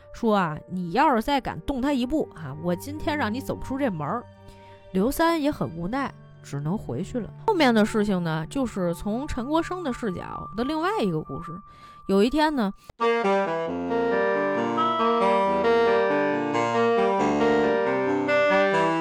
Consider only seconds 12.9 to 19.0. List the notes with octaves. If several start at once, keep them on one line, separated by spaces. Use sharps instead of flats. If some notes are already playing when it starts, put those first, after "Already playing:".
A#3
G3
E3
F2
A#3
G3
D3
A#2
E4
A#3
G3
E2
A#3
G3
D3
A#2
A#2
A#3
G3
D2
A#3
G3
C3
G2
D4
G3
E3